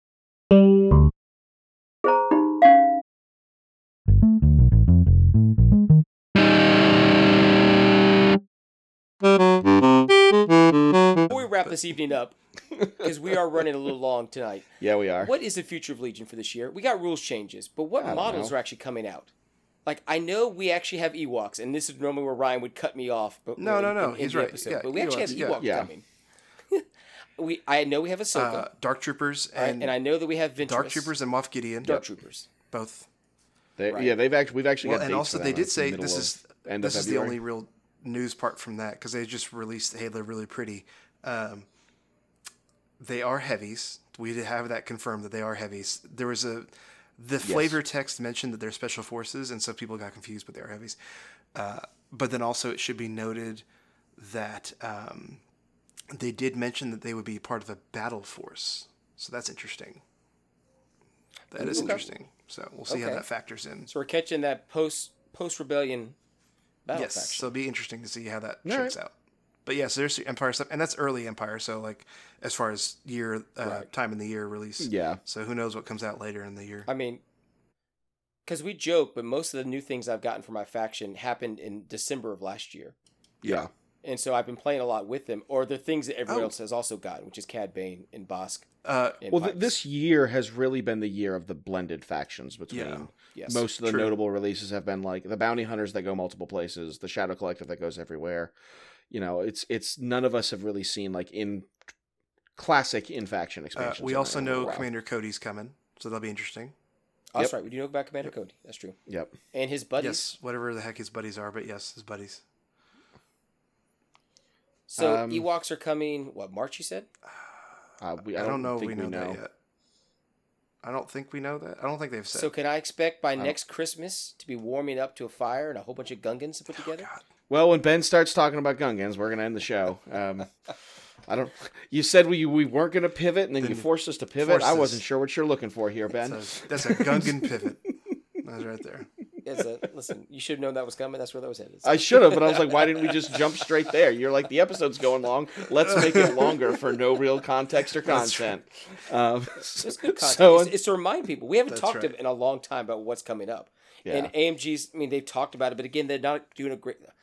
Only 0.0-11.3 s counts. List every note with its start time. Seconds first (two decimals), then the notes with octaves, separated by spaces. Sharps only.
0.51 G3
0.91 D2
2.04 G#4 C5 A#5
2.31 D#4 G4 B5
2.62 C#4 F5
4.08 G1
4.22 A3
4.42 D2
4.59 B1
4.72 A1
4.88 F2
5.06 F1
5.34 A2
5.58 A#1
5.72 G#3
5.90 D#3
6.36 G3 D#4
9.23 G3
9.38 F#3
9.64 G2
9.81 C3
10.09 G4
10.32 G#3
10.49 E3
10.72 D3
10.92 F#3
11.16 E3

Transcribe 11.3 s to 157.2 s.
Before we wrap but- this evening up, because we are running a little long tonight, Yeah, we are. what is the future of Legion for this year? We got rules changes, but what models know. are actually coming out? Like I know we actually have Ewoks, and this is normally where Ryan would cut me off. But No, in- no, no, in- in he's the right. episode. Yeah, but we actually have Ewoks, yeah. Ewok Yeah. coming. we I know we have Ahsoka, uh, Dark Troopers right? and, and I know that we have Ventress, Dark Troopers and Moff Gideon, Dark Troopers. both. They, Right. Yeah, they've actually we've actually Well, got and dates also for they them. did It's the say middle this of- is end this of is the only real news part from that because they just released Hey, they're really pretty. Um, they are heavies. We did have that confirmed that they are heavies. There was a the flavor text mentioned that they're special forces, and so people got confused, but they are heavies. Uh, but then also it should be noted that um, they did mention that they would be part of a battle force, so that's interesting. That is interesting. So we'll see how that factors in. So we're catching that post post rebellion battle yes, faction. so it'll be interesting to see how that All shakes right. out. But yes, there's Empire stuff, and that's early Empire. So like, as far as year uh, time in the year release, Yeah. So who knows what comes out later in the year? I mean, because we joke, but most of the new things I've gotten for my faction happened in December of last year. Yeah. And so I've been playing a lot with them, or the things that everyone Oh. else has also gotten, which is Cad Bane and Bossk. Uh, And Well, th- this year has really been the year of the blended factions between. Yeah. Yes. Most of the True. notable releases have been like the bounty hunters that go multiple places, the shadow collective that goes everywhere. You know, it's it's none of us have really seen like in classic in faction uh, expansions. we also know while. Commander Cody's coming, so that'll be interesting. Oh, that's Yep. right. We do know about Commander Cody. That's true. Yep. And his buddies. Yes, whatever the heck his buddies are, but yes, his buddies. So Um, Ewoks are coming. What March? You said. Uh, we, I, don't know if think we know, that yet. I don't think we know that. I don't think they've said. So can I expect by next Christmas to be warming up to a fire and a whole bunch of Gungans to put together? God. Well, when Ben starts talking about Gungans, we're gonna end the show. Um, I don't. You said we we weren't gonna pivot, and then, you forced us to pivot. forced I wasn't sure what you're looking for here, Ben. That's a, that's a Gungan pivot. That's right there. It's a, listen, you should have known that was coming. That's where that was headed. I should have, but I was like, why didn't we just jump straight there? You're like, the episode's going long. Let's make it longer for no real context or content. Um, It's good content. so, it's, it's to remind people. We haven't talked right. in a long time about what's coming up. Yeah. And AMG's, I mean, they've talked about it, but again, they're not doing a great.